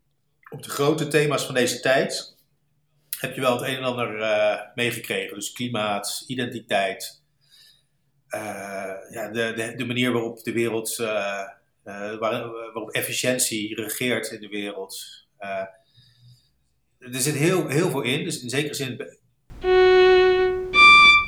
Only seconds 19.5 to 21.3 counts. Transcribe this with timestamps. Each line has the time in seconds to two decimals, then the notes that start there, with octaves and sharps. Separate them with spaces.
19.65 F#4
20.76 D6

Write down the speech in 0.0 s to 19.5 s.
op de grote thema's van deze tijd, heb je wel het een en ander uh, meegekregen. Dus klimaat, identiteit, ja, de, de, de, manier waarop de wereld, uh, waar, waarop efficiëntie regeert in de wereld. er zit heel, heel veel in, dus in zekere zin